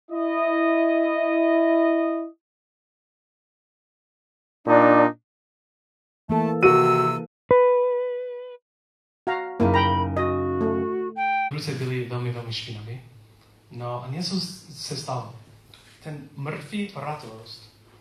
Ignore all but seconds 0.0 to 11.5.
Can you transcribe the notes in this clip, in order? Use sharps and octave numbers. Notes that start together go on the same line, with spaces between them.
E4 D#5
A#2 D4 D#4
E3 A3 A#3 A4 A5
C3 D#3 F#4 E6 D#7
B4
F#4 F5 A#5
F#2 C#3 A#3 D#4 E4
G5 A#5 B5
F#4 D#5
A3
G5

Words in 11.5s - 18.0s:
ruce byly velmi, velmi špinavé. No a něco se stalo. Ten mrtvý ratolest